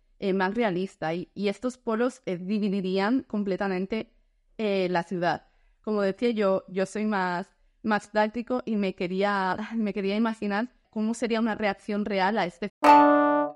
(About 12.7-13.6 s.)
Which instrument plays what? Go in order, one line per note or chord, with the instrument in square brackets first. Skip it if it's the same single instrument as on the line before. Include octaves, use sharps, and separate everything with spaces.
[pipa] D3 D#5 A5 [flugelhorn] D4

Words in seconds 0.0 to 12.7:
eh, más realista, y, estos polos eh, dividirían completamente eh, la ciudad. Como decía yo, yo soy más, más práctico y me quería, me quería imaginar cómo sería una reacción real a este